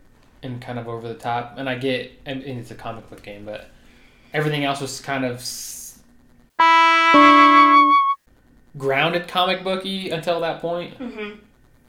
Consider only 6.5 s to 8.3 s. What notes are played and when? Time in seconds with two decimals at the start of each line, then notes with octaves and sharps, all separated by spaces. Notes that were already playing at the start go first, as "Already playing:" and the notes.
6.60 E4 B5
7.14 D4 C#6